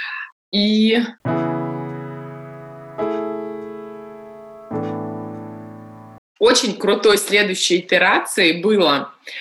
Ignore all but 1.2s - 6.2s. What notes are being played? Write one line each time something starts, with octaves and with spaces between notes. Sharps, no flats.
C#3 E3 B3 E4 G#4
A3 E4 G#4
A2 E3 B3 D4 A4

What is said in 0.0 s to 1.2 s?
И